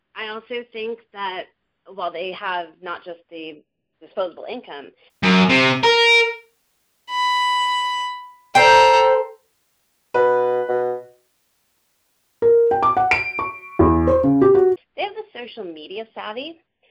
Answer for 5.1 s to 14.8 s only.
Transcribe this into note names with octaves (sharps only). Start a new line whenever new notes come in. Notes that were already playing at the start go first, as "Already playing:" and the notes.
F#2
C3
A#4
B5
A4 C5 G5 A#5
B2 B4
B2
A#4
G5
D6
F#5
D7
C#6
E2
C5
C#3
G4
F#4